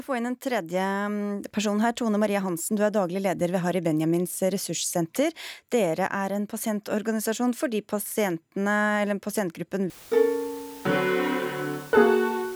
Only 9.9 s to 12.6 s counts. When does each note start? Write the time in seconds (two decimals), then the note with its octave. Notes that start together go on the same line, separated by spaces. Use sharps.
10.11 C#4 A4 A#4
10.85 D3 F#3 C4 F#4 B4
11.93 A#3 F#4 G#4 A4 A5 F#6